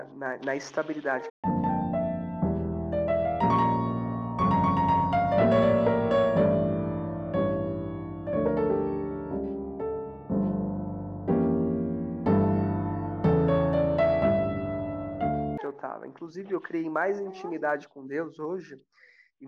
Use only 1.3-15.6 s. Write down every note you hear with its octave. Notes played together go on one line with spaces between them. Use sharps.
G1 F2 D3 F3 A#3 A5
A5
G5
E5
E1 E2 E3 G3
D5
E5
F5
A#1 A#2 G3 C#4 A#5
C#6
A#5
G1 F2 C#3 C#6
A#5
C#6
A#5
A#5
F5
D5
A#1 A2 G3 A#3 E5
C#5
D5
A#4
C#5
A1 G2 E3 A3 D5
A1 G2 E3 C#5
D5
D2 D3 F3 A3 C#5
A#4
A4
G4
C#2 C#3 G3
A4
G1 G2 F3 A3
F2 E3 A#3 C#4 G4
G1 G2 E3 A3 A4
E2 C#3 E3 A4
C#5
D5
E5
A1 G2 D3 E5
D2 D3 A3 F5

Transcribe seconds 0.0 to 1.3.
na, na estabilidade